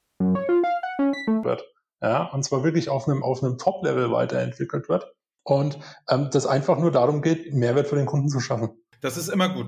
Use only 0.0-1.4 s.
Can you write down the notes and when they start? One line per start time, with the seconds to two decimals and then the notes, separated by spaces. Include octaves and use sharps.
0.20 F#2
0.35 C#5
0.49 F4
0.64 F5
0.83 F#5
0.99 C#4
1.13 B6
1.27 A3